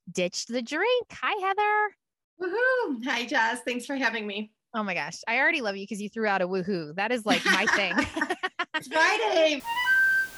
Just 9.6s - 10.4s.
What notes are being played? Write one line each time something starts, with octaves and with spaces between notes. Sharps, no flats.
A#5
B5
G6